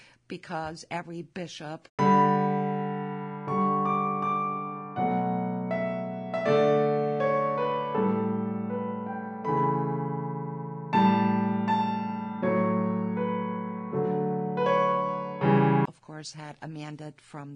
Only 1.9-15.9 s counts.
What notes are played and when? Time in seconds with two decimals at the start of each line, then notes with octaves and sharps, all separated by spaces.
1.99 D3 G3 B5
3.47 D3 G3 C#6
3.85 D6
4.22 D6
4.96 B2 F#3 A3 F#5
5.71 E5
6.34 E5
6.45 D3 A3 D5
7.20 C#5
7.58 B4
7.94 A2 G3 A4
8.70 B4
9.06 G5
9.44 C#3 E3 A3 B5
10.93 A2 G3 A5
11.68 A5
12.42 A2 F#3 A3 C#5
13.17 B4
13.92 D3 F#3 A3
14.57 B4
14.66 C#5
15.41 C#3 E3 G3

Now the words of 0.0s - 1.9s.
because every bishop,